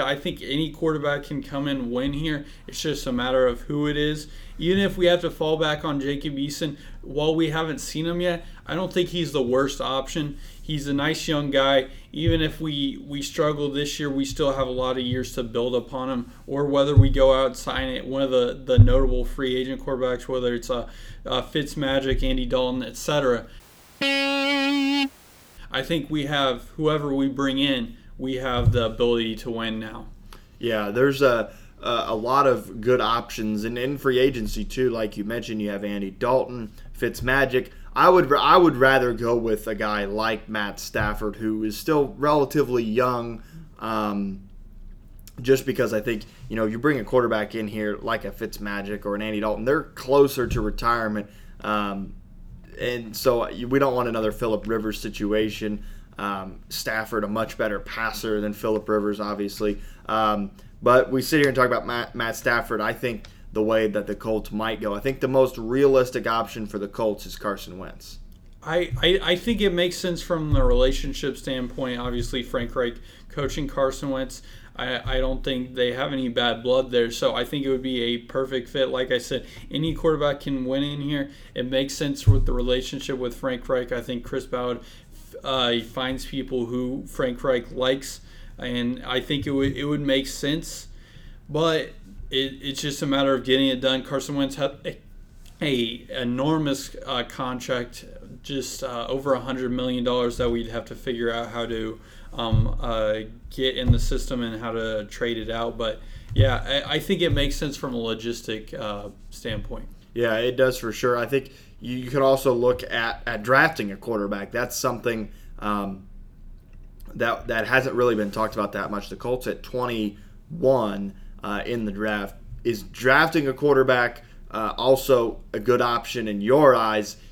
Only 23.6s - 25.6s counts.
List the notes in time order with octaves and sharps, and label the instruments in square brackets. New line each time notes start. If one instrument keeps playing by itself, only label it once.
[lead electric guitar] C#4